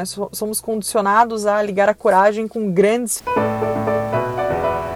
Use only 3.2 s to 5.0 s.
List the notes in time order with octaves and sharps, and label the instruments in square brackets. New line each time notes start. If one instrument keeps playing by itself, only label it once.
[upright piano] B4
A2 A4 D5
A4 D5
A2
A4 D5
B2 B4 E5
D5 F#5
E2
B4 E5